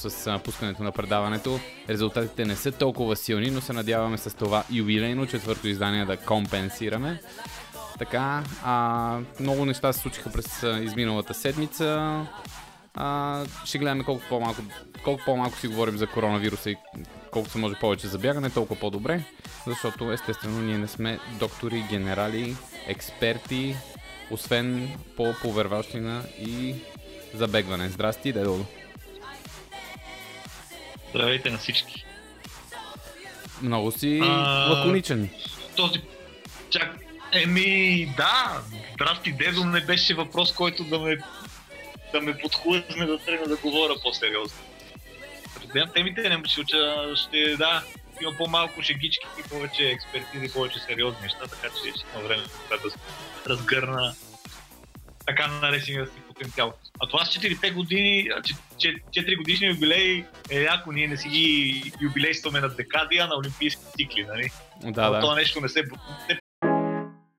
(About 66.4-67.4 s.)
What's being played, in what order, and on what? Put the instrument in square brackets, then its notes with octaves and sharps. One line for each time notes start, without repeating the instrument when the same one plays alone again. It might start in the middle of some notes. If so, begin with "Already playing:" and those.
[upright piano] E3 G#3 C#4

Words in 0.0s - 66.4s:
с а, пускането на предаването, резултатите не са толкова силни, но се надяваме с това юбилейно четвърто издание да компенсираме. Така, а, много неща се случиха през а, изминалата седмица. А, ще гледаме колко по-малко, колко по-малко си говорим за коронавируса и колкото се може повече за бягане, толкова по-добре, защото естествено ние не сме доктори, генерали, експерти, освен по поверващина и забегване. Здрасти, Дедо. Здравейте на всички. Много си А, лаконичен. Този... Чак... Еми, да, здрасти дедо не беше въпрос, който да ме, да ме подхлъзне да тръгна да говоря по-сериозно. Разбирам темите, не ще, ще да, има по-малко шегички и повече експертизи, повече сериозни неща, така че ще има време да разгърна така наречения си потенциал. А това с 4 години, 4 годишни юбилей е яко, ние не си ги юбилействаме на декади, а на олимпийски цикли, нали? Да, да. Това нещо не се, не